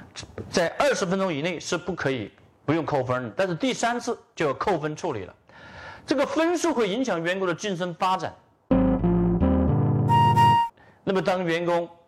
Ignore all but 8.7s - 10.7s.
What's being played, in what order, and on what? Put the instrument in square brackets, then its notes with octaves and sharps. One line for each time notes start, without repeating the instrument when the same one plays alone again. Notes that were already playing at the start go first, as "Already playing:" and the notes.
[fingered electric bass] G#1 F#3 C4
A1 F3
D#2 G3 C4
G2 A#2 D3
[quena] A#5
A#5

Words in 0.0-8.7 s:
在二十分钟以内是不可以不用扣分的，但是第三次就要扣分处理了，这个分数会影响员工的晋升发展。